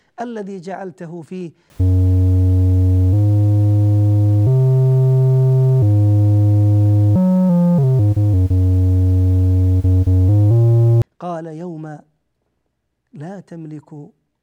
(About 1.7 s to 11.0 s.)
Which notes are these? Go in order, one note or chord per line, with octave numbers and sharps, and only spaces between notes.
F#2
G#2
C3
G#2
F#3
F3
C#3
C3
G#2
G#2
F#2
F#2
F#2
F#2
G#2
A#2